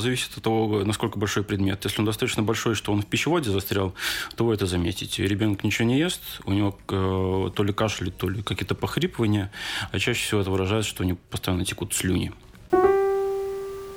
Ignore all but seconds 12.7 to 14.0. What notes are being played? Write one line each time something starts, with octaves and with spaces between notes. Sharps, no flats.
F#4
G4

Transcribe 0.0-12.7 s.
зависит от того, насколько большой предмет. Если он достаточно большой, что он в пищеводе застрял, то вы это заметите. Ребенок ничего не ест, у него э, то ли кашель, то ли какие-то похрипывания, а чаще всего это выражается, что у него постоянно текут слюни.